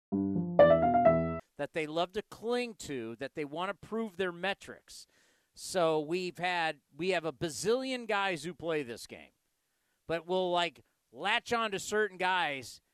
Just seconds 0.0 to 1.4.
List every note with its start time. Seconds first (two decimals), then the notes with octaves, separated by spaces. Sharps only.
0.12 G2
0.35 F3
0.59 E2 D5
0.70 E5
0.82 B2 F5
0.94 F5
1.05 E2 E5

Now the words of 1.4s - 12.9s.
that they love to cling to, that they want to prove their metrics. So we've had we have a bazillion guys who play this game, but we'll like latch on to certain guys